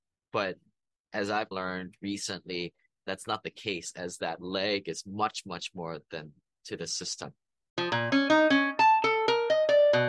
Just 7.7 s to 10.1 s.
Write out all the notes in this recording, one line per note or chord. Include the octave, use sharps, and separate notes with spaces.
F3
A#2
C#4
D#4
C#4
A5
A4
A#4
D#5
D5
B2